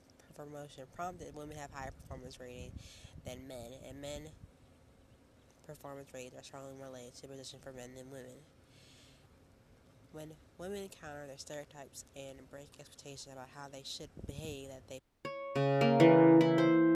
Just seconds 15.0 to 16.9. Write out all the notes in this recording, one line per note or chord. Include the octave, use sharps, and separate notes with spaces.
C#5
C#3
A#3
E3
E4
C5